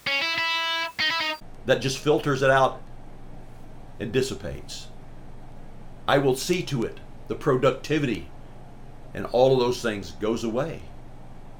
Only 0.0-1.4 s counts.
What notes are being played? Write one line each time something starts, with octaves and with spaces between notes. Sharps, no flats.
C#4
E4
E4
D#4
E4
D#4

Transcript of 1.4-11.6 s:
that just filters it out and dissipates. I will see to it the productivity and all of those things goes away.